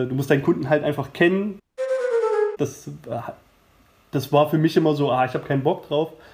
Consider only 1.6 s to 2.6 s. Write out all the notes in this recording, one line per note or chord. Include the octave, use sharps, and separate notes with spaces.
C5
C5
B4
A#4
A4
G#4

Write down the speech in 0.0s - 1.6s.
Äh, du musst deinen Kunden halt einfach kennen.